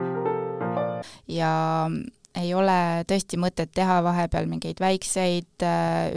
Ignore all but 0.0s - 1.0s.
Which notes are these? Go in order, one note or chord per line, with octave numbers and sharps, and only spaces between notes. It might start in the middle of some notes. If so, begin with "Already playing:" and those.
Already playing: C3 F3 G4
A#4
A4
A#2 F3 A#4
D5